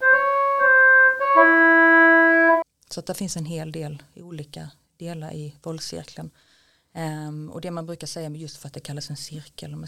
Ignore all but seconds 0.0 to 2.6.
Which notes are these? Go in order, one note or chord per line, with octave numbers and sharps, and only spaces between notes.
C5
C#5
C5
C#5
E4